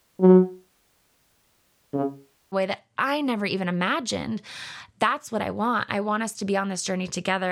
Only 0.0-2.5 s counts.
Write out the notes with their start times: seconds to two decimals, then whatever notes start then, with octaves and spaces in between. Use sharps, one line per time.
0.20 F#3
1.94 C#3